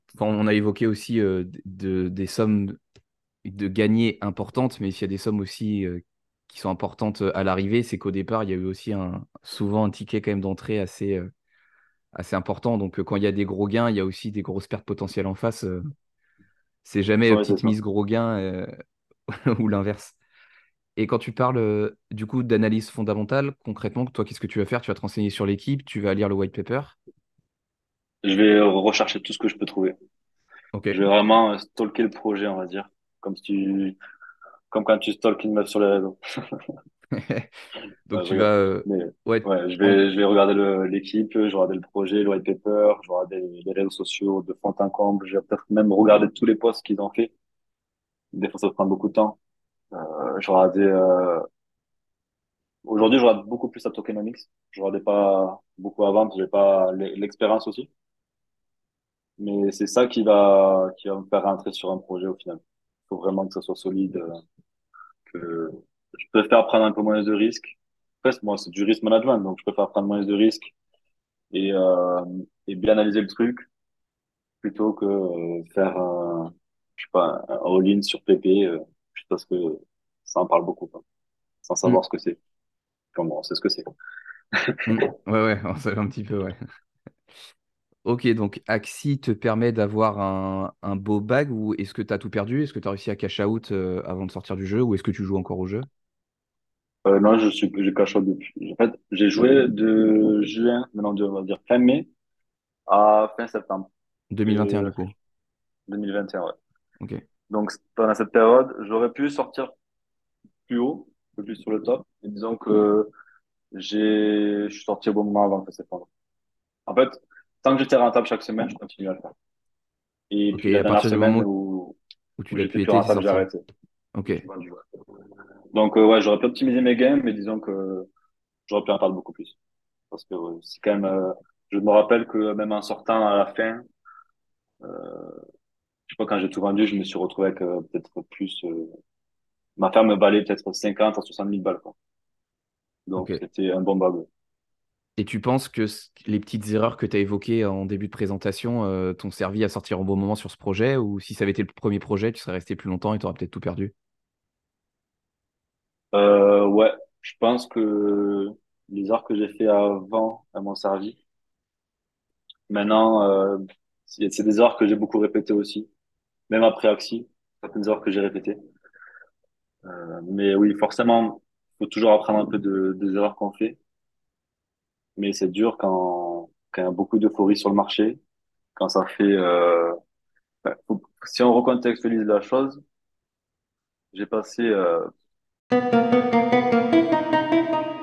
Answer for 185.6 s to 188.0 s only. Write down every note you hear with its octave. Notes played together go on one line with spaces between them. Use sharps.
B3
A#3
B3
A#3
B3
A#3
E4
D#4
D#4
E4
D#4